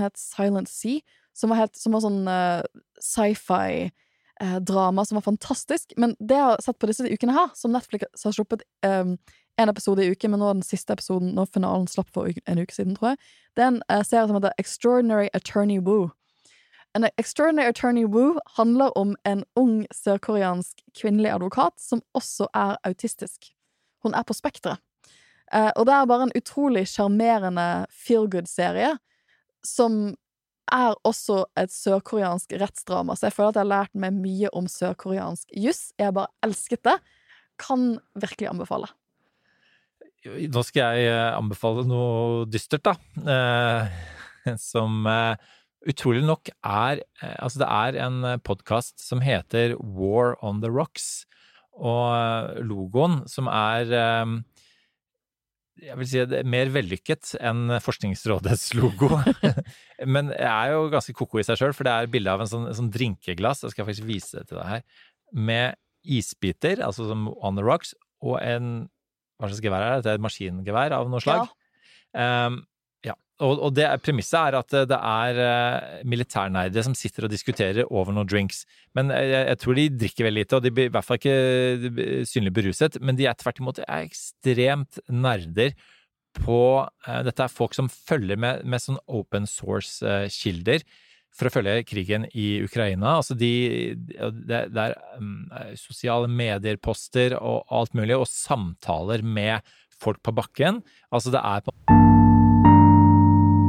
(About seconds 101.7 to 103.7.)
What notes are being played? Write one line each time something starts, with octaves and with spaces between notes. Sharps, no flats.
A1 G2 E3 A#3 D4 A5
G2 E3 A3 D4 A#5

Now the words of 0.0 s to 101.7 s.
het Silent Sea. Som var, helt, som var sånn eh, sci-fi-drama som var fantastisk. Men det jeg har sett på disse ukene her, som Netflix har sluppet en episode i uken, men nå er den siste episoden, når finalen slapp for en uke siden, tror jeg, det er en eh, serie som heter Extraordinary Attorney Woo. En Extraordinary Attorney Woo handler om en ung sørkoreansk kvinnelig advokat som også er autistisk. Hun er på spekteret. Uh, og det er bare en utrolig sjarmerende feel good-serie som er også et sørkoreansk rettsdrama, så jeg føler at jeg har lært meg mye om sørkoreansk juss. Jeg bare elsket det. Kan virkelig anbefale. Nå skal jeg eh, anbefale noe dystert, da. Eh, som eh, utrolig nok er Altså, det er en podkast som heter War on the Rocks. Og logoen, som er jeg vil si det er mer vellykket enn Forskningsrådets logo. Men jeg er jo ganske koko i seg sjøl, for det er bilde av en sånn, en sånn drinkeglass, jeg skal faktisk vise det til deg her, med isbiter, altså som on the rocks, og en Hva slags gevær er det? Det er et maskingevær av noe slag? Um, ja. Og, og det, premisset er at det er uh, militærnerdere som sitter og diskuterer over noen drinks. Men jeg, jeg tror de drikker veldig lite, og de blir i hvert fall ikke synlig beruset. Men de er tvert imot er ekstremt nerder på uh, Dette er folk som følger med, med sånn open source-kilder. For å følge krigen i Ukraina. Altså de, det, det er um, sosiale medier-poster og alt mulig, og samtaler med folk på bakken. Altså det er på